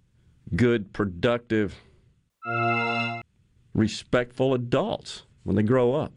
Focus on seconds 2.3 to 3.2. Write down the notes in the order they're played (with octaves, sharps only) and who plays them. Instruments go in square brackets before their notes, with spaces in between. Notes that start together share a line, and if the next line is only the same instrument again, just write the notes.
[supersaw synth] A#2 F5 E6